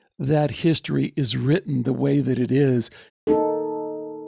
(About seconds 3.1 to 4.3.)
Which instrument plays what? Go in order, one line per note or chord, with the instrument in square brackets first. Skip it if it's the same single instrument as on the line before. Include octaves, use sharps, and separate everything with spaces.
[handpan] A#3 D#4 A4